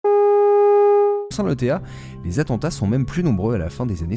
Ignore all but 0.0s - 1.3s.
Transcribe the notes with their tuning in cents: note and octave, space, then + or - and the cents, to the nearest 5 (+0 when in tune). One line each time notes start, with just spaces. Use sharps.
G#4 -25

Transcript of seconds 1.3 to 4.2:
sein de l'ETA, les attentats sont même plus nombreux à la fin des années